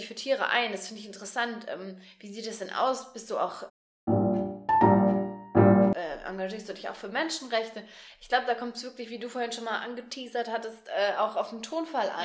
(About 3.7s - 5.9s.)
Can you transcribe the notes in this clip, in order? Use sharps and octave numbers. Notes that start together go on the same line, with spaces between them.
A#1 A#2 G3
A5
A#1 A#2 G3 A#5
A#1 A#2 G3